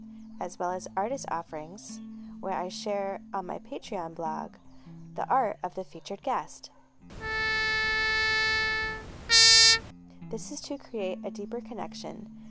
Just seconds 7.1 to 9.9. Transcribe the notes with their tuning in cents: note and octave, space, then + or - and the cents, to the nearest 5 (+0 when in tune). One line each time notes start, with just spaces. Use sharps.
A4 -10
A4 +45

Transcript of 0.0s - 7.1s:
as well as artist offerings, where I share on my Patreon blog the art of the featured guest.